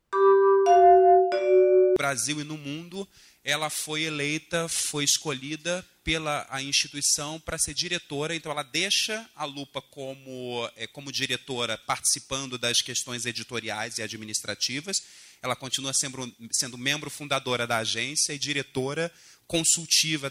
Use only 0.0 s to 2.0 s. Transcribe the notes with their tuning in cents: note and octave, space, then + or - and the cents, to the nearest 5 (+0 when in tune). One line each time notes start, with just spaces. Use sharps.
G4 +0 B5 +0 D6 -5
F#4 +30 F5 +0
F#4 +0 D5 +0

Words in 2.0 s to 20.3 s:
Brasil e no mundo, ela foi eleita, foi escolhida pela a instituição para ser diretora. Então, ela deixa a Lupa como, é, como diretora, participando das questões editoriais e administrativas. Ela continua sendo, sendo membro fundadora da agência e diretora consultiva